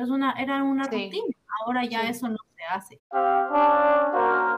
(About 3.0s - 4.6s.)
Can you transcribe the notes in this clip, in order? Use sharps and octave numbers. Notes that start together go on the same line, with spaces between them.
C4 G4 F5
C#4 D4
A#3 F#4 A#4 C5 F5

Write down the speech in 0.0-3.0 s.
Es una, era una rutina. Ahora ya eso no se hace.